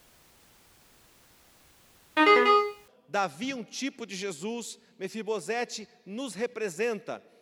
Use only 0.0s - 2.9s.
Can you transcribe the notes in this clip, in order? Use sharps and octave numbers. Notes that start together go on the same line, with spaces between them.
D#4
G#4
B3
G#4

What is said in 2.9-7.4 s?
Davi é um tipo de Jesus, Mefibosete nos representa